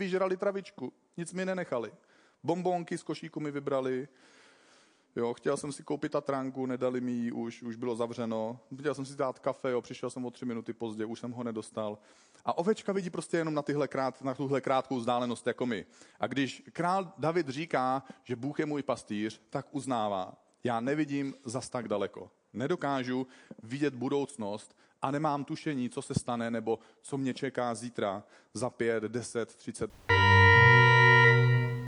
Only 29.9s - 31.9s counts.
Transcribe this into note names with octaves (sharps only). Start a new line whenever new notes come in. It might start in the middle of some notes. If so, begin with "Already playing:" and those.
G2 A#4 B5
B2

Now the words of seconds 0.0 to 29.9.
vyžrali travičku, nic mi nenechali. Bombonky z košíku mi vybrali, Jo, chtěl jsem si koupit tatranku, nedali mi ji už, už bylo zavřeno. Chtěl jsem si dát kafe, jo, přišel jsem o tři minuty pozdě, už jsem ho nedostal. A ovečka vidí prostě jenom na, tyhle krát, na tuhle krátkou vzdálenost jako my. A když král David říká, že Bůh je můj pastýř, tak uznává, já nevidím zas tak daleko. Nedokážu vidět budoucnost a nemám tušení, co se stane nebo co mě čeká zítra za pět, deset, třicet